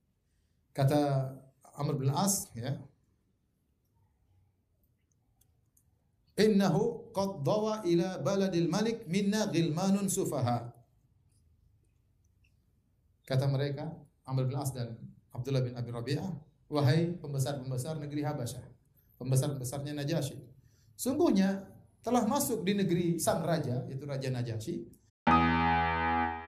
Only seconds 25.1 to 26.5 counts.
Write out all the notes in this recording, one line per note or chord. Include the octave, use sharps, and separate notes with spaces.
E2 D#6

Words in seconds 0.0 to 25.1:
Kata Amr bin As ya. Innahu qad dawa ila baladil malik minna ghilmanun sufaha. Kata mereka, Amr bin As dan Abdullah bin Abi Rabi'ah, wahai pembesar-pembesar negeri Habasyah, pembesar-pembesarnya Najasyi. Sungguhnya telah masuk di negeri sang raja, yaitu Raja Najasyi,